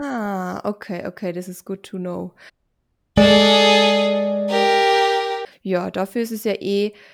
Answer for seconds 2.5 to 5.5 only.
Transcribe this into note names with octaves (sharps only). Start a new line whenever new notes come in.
G#3 G#4 A4 D5
G4 A#4